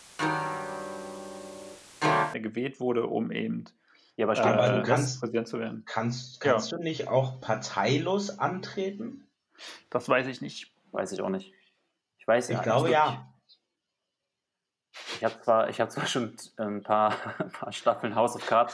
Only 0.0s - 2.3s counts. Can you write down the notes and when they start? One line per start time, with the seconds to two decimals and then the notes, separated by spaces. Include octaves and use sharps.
0.19 G2 D#3 F#3 G3
2.01 C3 D#3 F#3 G3 A3 A#3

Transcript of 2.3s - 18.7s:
der gewählt wurde, um eben ja, aber stimmt, aber äh, du kannst- Präsident zu werden. kannst, kannst du nicht auch parteilos antreten? Das weiß ich nicht. weiß ich auch nicht. Ich weiß Ich ja, glaube nicht ja. Ich habe zwar, ich habe zwar schon ein paar, ein paar Staffeln House of Cards